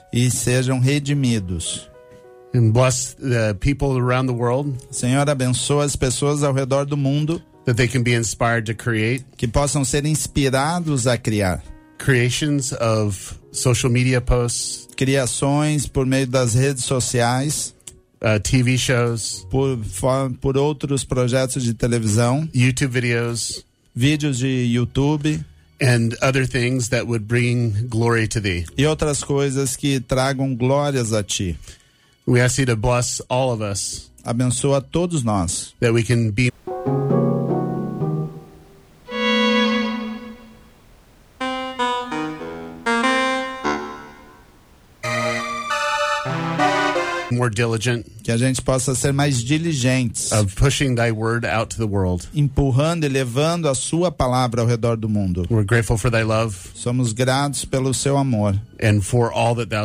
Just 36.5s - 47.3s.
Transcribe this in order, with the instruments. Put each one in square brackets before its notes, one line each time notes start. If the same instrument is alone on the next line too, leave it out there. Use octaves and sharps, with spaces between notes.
[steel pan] F#4 C5
C#3 C4 G#4
F3 A#3 B3 G4 B4 C#5
F3 D#4 F4 F#4
G#3
D#3 G4
[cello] A3 B3 [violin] B4 C#5
[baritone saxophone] C4
B3
D#3
E2
A#3
C4
D2
[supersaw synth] A#2 D#5 B6 C7 D7
D6
D5 A5 D#6 E6 F#6
C3 E3
D4 F#4 G4 D#5 F#5 B5
F4 C5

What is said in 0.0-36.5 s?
e sejam redimidos. And bless the people around the world Senhor, abençoa as pessoas ao redor do mundo that they can be inspired to create. que possam ser inspirados a criar creations of social media posts, criações por meio das redes sociais, uh, TV shows, por, por outros projetos de televisão, YouTube videos, vídeos de YouTube and other things that would bring glory to thee. e outras coisas que tragam glórias a ti. We ask thee to bless all of us, Abençoa todos nós, that we can be